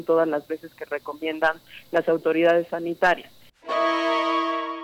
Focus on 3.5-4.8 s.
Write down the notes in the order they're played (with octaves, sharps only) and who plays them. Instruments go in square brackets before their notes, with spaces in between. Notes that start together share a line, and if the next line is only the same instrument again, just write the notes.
[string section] E4 A#4 [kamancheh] D#5 [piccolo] C#6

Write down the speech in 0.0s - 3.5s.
todas las veces que recomiendan las autoridades sanitarias.